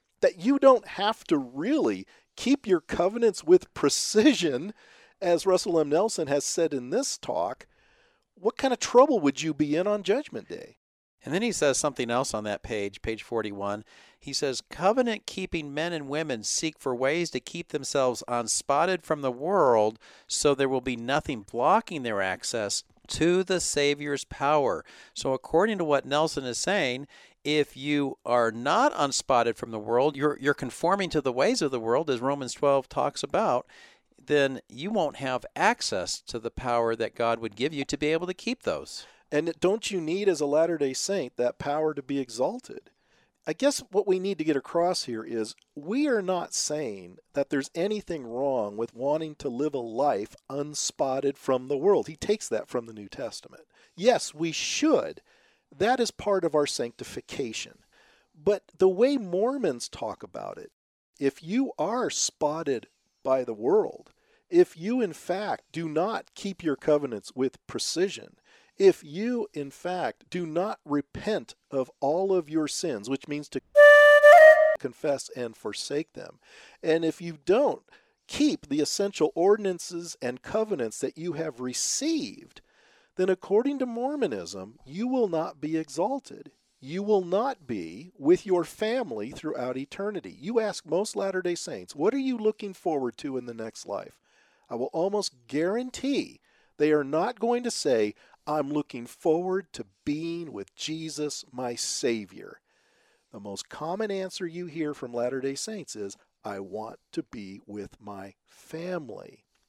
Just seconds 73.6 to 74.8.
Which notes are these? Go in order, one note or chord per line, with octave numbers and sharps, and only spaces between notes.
D5
D5
F5
D#5